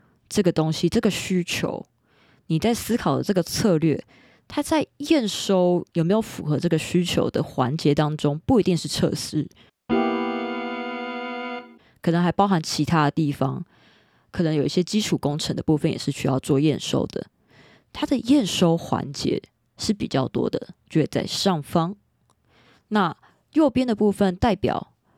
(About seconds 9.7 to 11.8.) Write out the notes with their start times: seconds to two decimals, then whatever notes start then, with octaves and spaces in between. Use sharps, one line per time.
9.89 A#3 B3 E4 G4 F5 C#7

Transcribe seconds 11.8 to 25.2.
可能还包含其他的地方。可能有一些基础工程的部分也是需要做验收的，它的验收环节是比较多的，就在上方。那右边的部分代表